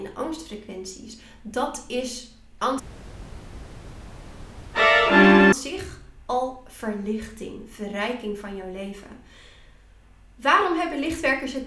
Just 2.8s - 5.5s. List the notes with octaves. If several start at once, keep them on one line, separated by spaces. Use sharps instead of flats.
A4 A#4 D5 E5 F5 A#5
G3 C#4 D4 F4 A5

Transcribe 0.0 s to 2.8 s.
de angstfrequenties. Dat is aan